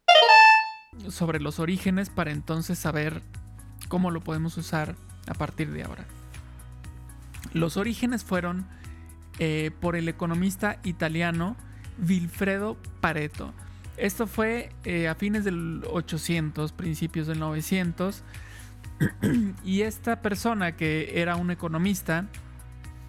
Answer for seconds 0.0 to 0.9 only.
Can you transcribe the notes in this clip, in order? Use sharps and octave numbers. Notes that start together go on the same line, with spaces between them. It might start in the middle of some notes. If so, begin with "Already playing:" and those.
F5
D#5
A#4
A5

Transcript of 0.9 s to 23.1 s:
sobre los orígenes para entonces saber cómo lo podemos usar a partir de ahora. Los orígenes fueron eh, por el economista italiano Vilfredo Pareto. Esto fue eh, a fines del 800, principios del 900 y esta persona que era un economista,